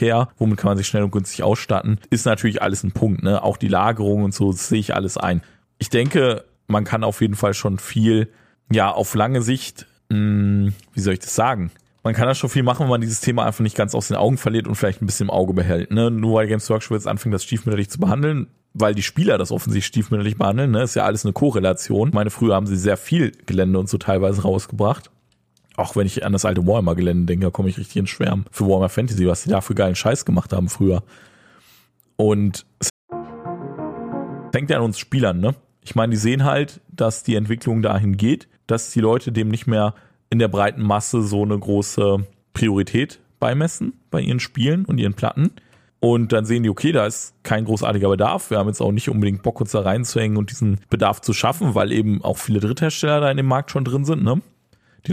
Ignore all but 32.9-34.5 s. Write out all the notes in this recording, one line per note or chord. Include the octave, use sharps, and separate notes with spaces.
D#2 F4
A#3
F3 F4
C#3
D#2 D#4
A#3
F3 C#4
C#3